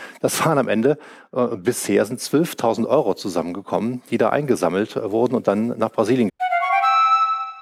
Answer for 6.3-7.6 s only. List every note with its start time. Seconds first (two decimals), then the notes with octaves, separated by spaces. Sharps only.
6.40 F#5
6.51 F5
6.61 C#6
6.72 G5
6.82 E6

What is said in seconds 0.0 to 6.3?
das waren am Ende, äh, bisher sind 12.000 Euro zusammengekommen, die da eingesammelt äh, wurden und dann nach Brasilien